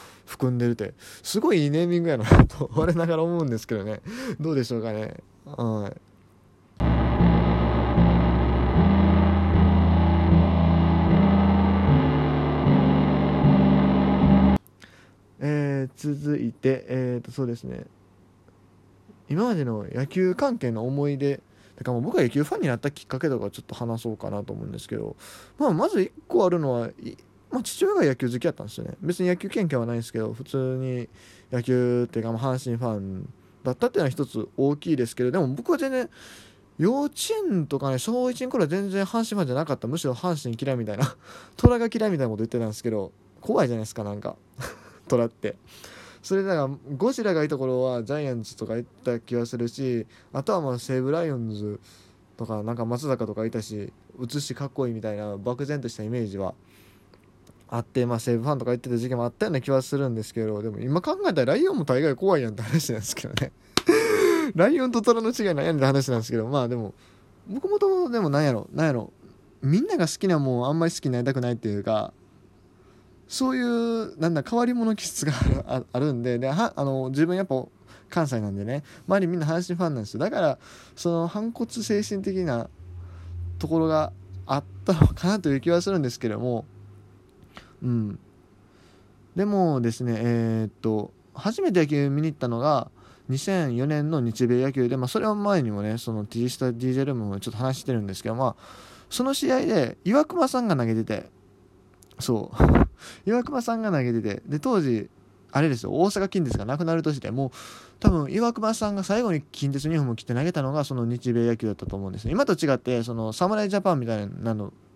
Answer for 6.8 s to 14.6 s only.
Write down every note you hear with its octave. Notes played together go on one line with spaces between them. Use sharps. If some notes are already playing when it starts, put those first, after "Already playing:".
Already playing: C2 A#2 F3
C2 A#2 F3
C2 A#2 F3
E2 E3 G3
E2 E3 G3
E2 E3 G3
E2 E3 G3
D2 D3 G3 C4
D2 D3 G3 C4
D2 D3 G3 C4
D2 D3 G3 C4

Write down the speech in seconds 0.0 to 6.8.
含んでるって、すごいいいネーミングやなと 我ながら思うんですけどね。どうでしょうかね。はい。